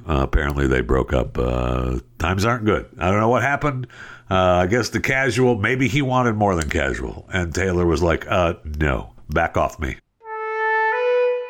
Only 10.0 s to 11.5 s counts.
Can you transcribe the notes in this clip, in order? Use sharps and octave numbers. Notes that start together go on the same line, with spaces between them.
A4
B4